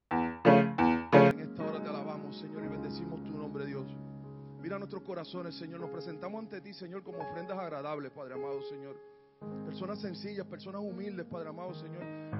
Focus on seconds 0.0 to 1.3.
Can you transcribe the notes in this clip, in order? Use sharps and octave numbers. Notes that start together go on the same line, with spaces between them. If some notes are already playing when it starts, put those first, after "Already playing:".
E2
C#3 F3 A3 C#4
E2
C#3 F3 A3 C#4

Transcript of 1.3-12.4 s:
En esta hora te alabamos, Señor, y bendecimos tu nombre, Dios. Mira nuestros corazones, Señor. Nos presentamos ante ti, Señor, como ofrendas agradables, Padre amado, Señor. Personas sencillas, personas humildes, Padre amado, Señor.